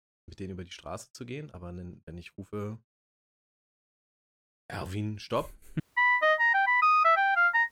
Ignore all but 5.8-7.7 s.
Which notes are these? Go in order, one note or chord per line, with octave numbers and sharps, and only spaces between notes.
B5
D#5
A#5
G5
B5
D#6
E5
G5
F5
A#5